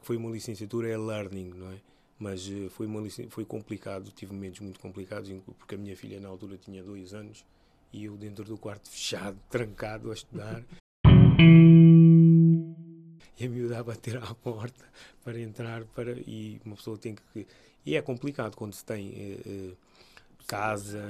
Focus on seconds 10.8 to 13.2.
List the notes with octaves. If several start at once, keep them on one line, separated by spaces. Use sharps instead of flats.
D#1 C#3 F#3
E3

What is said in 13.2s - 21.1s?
e a miúda a bater à porta para entrar para e uma pessoa tem que e é complicado quando se tem eh, eh, casa,